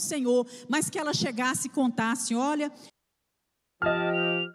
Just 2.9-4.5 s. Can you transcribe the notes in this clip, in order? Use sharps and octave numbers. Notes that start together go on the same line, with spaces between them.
F3 G4 D#5 A5 F6
F7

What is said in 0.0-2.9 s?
Senhor, mas que ela chegasse e contasse, olha,